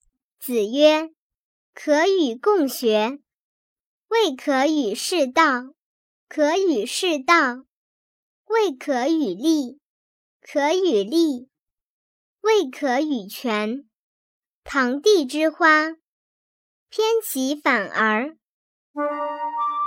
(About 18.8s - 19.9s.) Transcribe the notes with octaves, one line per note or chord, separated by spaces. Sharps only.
D4
A#5
D6